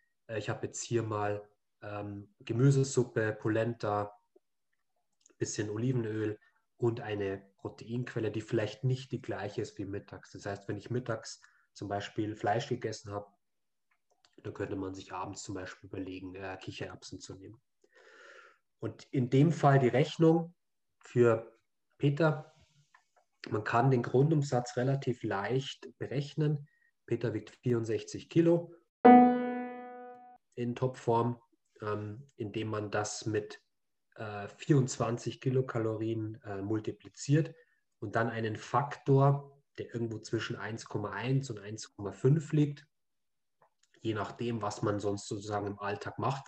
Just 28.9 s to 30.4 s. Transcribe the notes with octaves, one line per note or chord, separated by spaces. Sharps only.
B3